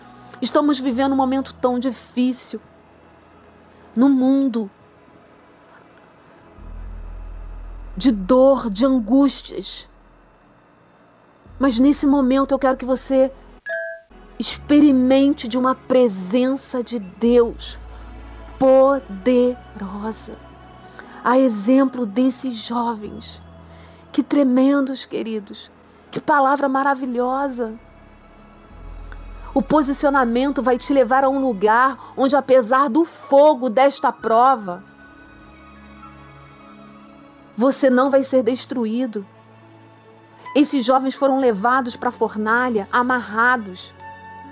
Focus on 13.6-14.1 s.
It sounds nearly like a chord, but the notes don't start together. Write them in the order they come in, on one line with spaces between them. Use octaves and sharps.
G#6 E5 G6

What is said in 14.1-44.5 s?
experimente de uma presença de Deus poderosa. A exemplo desses jovens. Que tremendos, queridos. Que palavra maravilhosa. O posicionamento vai te levar a um lugar onde, apesar do fogo desta prova, você não vai ser destruído. Esses jovens foram levados para a fornalha, amarrados.